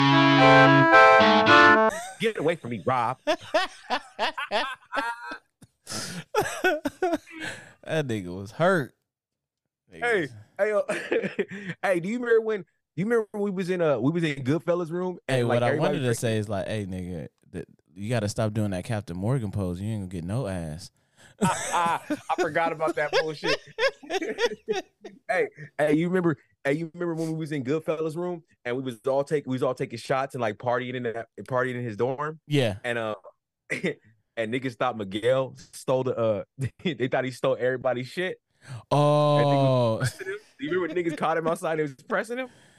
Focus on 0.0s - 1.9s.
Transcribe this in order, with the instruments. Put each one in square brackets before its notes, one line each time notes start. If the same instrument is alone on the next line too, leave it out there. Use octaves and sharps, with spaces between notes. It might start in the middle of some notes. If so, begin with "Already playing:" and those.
Already playing: [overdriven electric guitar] C#3
[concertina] E4
A4 C5 E5 G5
E4
A4 C5 E5 G5
[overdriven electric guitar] G#2 [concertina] A3
[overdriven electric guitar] A2 [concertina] D4 F4 A4 D5
[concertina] A3